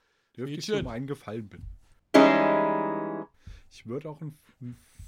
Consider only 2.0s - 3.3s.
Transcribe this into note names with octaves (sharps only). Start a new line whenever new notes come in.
E3 G3 G#3 C#4 D#4 E4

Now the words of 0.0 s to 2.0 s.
dürfte ich dir um einen Gefallen bitten.